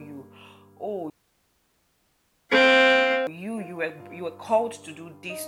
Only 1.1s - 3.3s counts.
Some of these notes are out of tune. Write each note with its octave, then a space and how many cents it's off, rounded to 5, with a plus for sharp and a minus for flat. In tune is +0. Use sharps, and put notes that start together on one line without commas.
C4 +0 F5 +0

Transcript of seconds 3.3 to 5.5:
you, you were you were called to do this,